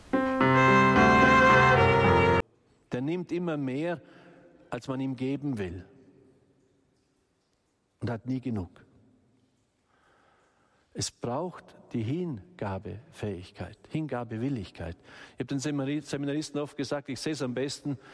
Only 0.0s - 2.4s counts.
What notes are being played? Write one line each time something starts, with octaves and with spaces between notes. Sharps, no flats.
C4
C3
C5
G3
D2 C5
C4
C3
G1 A#4
F2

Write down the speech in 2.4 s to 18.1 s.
Der nimmt immer mehr, als man ihm geben will. Und hat nie genug. Es braucht die Hingabefähigkeit, Hingabewilligkeit. Ich habe den Seminaristen oft gesagt, ich sehe es am besten